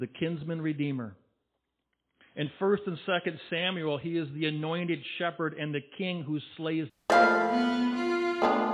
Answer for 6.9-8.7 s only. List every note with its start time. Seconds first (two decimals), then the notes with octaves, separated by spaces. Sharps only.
7.10 F3 A3 A#3 F5 B5
7.50 B3
7.95 F4
8.42 A3 B3 D4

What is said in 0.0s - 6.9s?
the kinsman redeemer. In 1st and 2nd Samuel, he is the anointed shepherd and the king who slays